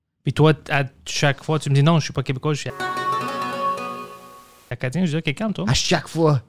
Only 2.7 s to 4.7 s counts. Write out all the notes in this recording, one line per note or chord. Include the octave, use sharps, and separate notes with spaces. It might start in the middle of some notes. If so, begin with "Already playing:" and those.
Already playing: C#3 F#3
F#4
F#4
A4
B3
C#4
B3
C#4
B3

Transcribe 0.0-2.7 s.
Puis toi, à chaque fois, tu me dis non, je suis pas Québécois, je suis